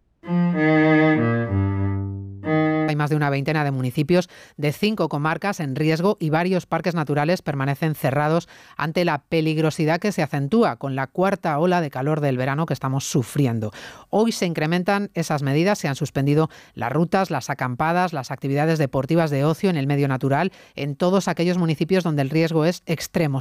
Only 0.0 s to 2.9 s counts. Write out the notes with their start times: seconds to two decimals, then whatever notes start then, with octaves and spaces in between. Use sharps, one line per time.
0.24 F3
0.56 D#3
1.19 A#2
1.50 G2
2.44 D#3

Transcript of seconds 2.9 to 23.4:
Hay más de una veintena de municipios de cinco comarcas en riesgo y varios parques naturales permanecen cerrados ante la peligrosidad que se acentúa con la cuarta ola de calor del verano que estamos sufriendo. Hoy se incrementan esas medidas, se han suspendido las rutas, las acampadas, las actividades deportivas de ocio en el medio natural en todos aquellos municipios donde el riesgo es extremo.